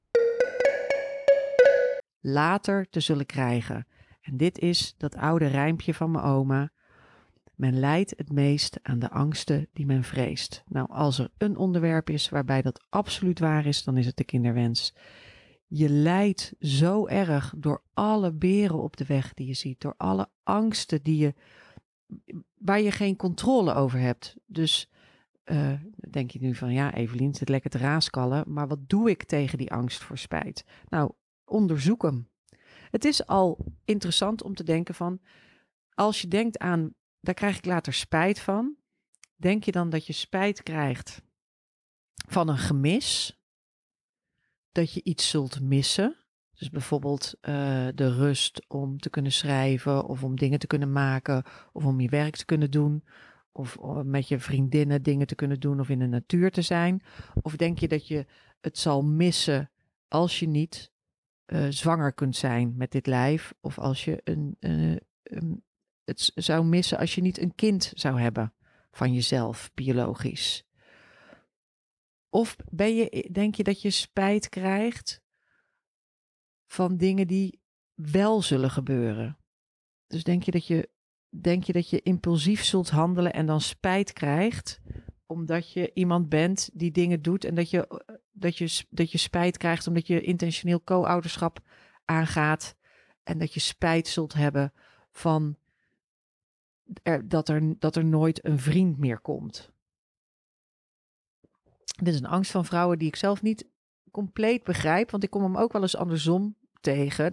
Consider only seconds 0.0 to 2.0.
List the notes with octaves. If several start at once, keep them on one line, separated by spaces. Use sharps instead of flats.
A#4
B4
B4
C#5
C#5
C#5
B4
C#5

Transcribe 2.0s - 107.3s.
later te zullen krijgen. En dit is dat oude rijmpje van mijn oma. Men lijdt het meest aan de angsten die men vreest. Nou, als er een onderwerp is waarbij dat absoluut waar is, dan is het de kinderwens. Je lijdt zo erg door alle beren op de weg die je ziet, door alle angsten die je, waar je geen controle over hebt. Dus uh, denk je nu van ja, Evelien zit lekker te raaskallen, maar wat doe ik tegen die angst voor spijt? Nou, onderzoek hem. Het is al interessant om te denken van, als je denkt aan, daar krijg ik later spijt van, denk je dan dat je spijt krijgt van een gemis? Dat je iets zult missen? Dus bijvoorbeeld uh, de rust om te kunnen schrijven of om dingen te kunnen maken of om je werk te kunnen doen of met je vriendinnen dingen te kunnen doen of in de natuur te zijn? Of denk je dat je het zal missen als je niet uh, zwanger kunt zijn met dit lijf? Of als je een, het zou missen als je niet een kind zou hebben van jezelf, biologisch? Of ben je, denk je dat je spijt krijgt van dingen die wel zullen gebeuren? Dus denk je dat je denk je dat je impulsief zult handelen en dan spijt krijgt omdat je iemand bent die dingen doet en dat je, dat je, dat je spijt krijgt omdat je intentioneel co-ouderschap aangaat en dat je spijt zult hebben van dat, er, dat er nooit een vriend meer komt. Dit is een angst van vrouwen die ik zelf niet compleet begrijp, want ik kom hem ook wel eens andersom tegen.